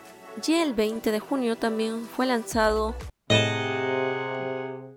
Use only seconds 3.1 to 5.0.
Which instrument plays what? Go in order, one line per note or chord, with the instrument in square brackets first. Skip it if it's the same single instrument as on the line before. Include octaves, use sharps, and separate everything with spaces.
[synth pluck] A2 [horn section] C3 [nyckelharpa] G#4 F#5 [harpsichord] D#5 A5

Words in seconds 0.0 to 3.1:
Y el 20 de junio también fue lanzado